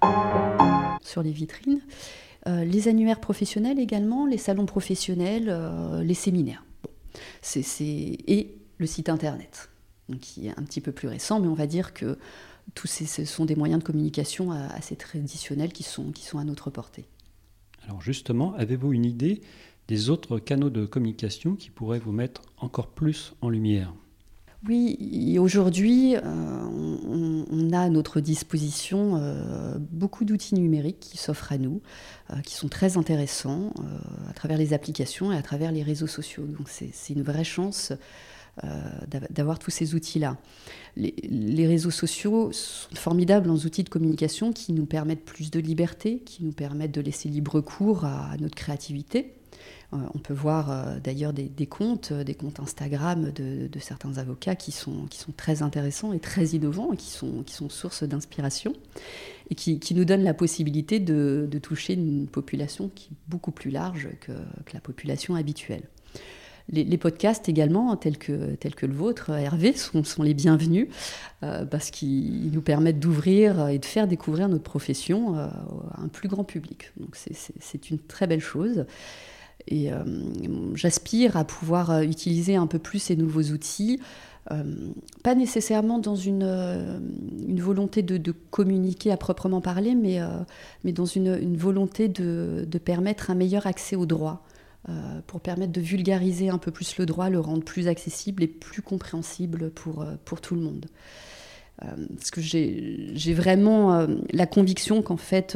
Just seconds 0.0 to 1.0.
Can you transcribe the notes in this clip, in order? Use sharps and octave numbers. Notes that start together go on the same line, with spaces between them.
G#2 G3 G#5 C6
G#2 G3
C#2 C#3 F3 G#5 C6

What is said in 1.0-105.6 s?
sur les vitrines euh, les annuaires professionnels également, les salons professionnels, euh, les séminaires. Et le site internet, qui est un petit peu plus récent, mais on va dire que tous ces ce sont des moyens de communication euh, assez traditionnels qui sont, qui sont à notre portée. Alors justement, avez-vous une idée des autres canaux de communication qui pourraient vous mettre encore plus en lumière? Oui, aujourd'hui, euh, on, a à notre disposition euh, beaucoup d'outils numériques qui s'offrent à nous, euh, qui sont très intéressants à travers les applications et à travers les réseaux sociaux. Donc c'est une vraie chance d'avoir tous ces outils-là. Les, les, réseaux sociaux sont formidables en outils de communication qui nous permettent plus de liberté, qui nous permettent de laisser libre cours à notre créativité. Euh, on peut voir euh, d'ailleurs des, comptes, euh, des comptes Instagram de, certains avocats qui sont, très intéressants et très innovants et qui sont, qui source d'inspiration et qui, nous donnent la possibilité de, toucher une population qui est beaucoup plus large que, la population habituelle. Les, podcasts également, tels que, le vôtre, Hervé, sont, sont les bienvenus parce qu'ils nous permettent d'ouvrir et de faire découvrir notre profession à un plus grand public. Donc c'est une très belle chose. Et euh, j'aspire à pouvoir euh, utiliser un peu plus ces nouveaux outils, euh, pas nécessairement dans une, volonté de, communiquer à proprement parler, mais, mais dans une, une volonté de, de, permettre un meilleur accès au droit, pour permettre de vulgariser un peu plus le droit, le rendre plus accessible et plus compréhensible pour, pour tout le monde. Euh, parce que j'ai vraiment euh, la conviction qu'en fait